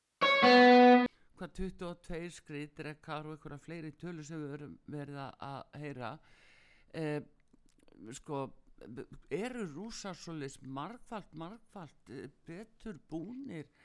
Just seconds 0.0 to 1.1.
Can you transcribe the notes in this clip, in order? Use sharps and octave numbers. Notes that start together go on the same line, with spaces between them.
C#5
B3